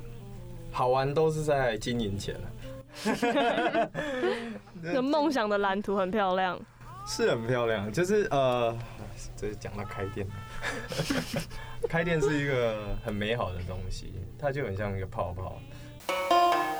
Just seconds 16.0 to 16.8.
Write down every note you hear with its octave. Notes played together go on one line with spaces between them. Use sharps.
F#3
F4
D#3